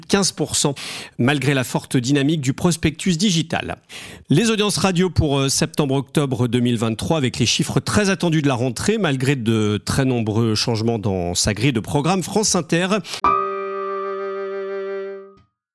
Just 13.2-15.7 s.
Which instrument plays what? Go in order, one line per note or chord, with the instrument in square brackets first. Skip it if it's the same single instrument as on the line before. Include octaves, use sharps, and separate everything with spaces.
[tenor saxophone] G3 [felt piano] D6 D#6